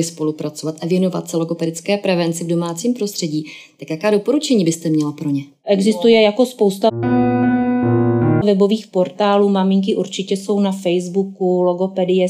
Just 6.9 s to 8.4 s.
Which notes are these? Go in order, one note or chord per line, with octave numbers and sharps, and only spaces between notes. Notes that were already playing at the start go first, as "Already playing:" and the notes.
Already playing: A#2
B3
B3
A#2
D#3